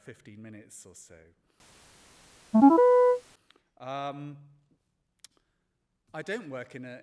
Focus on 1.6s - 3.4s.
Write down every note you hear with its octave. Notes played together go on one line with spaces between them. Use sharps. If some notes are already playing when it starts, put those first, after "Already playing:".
A3
C#4
E4
B4